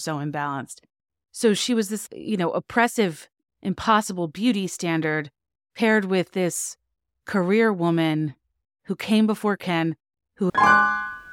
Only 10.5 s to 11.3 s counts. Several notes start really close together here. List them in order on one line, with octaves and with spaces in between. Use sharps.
G#6 C6 G#5 D6 F#6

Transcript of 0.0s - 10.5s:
so imbalanced so she was this you know oppressive impossible beauty standard paired with this career woman who came before ken who